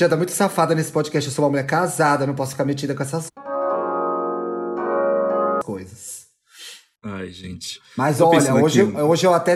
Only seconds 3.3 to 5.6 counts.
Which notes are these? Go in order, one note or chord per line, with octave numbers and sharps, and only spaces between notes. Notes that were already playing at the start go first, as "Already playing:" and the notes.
C#4
D#4
F4
F#4
F#2 F3 A#3 F4 G#4
F#2 C#3 G#3 F#4 A#4
F4 G#4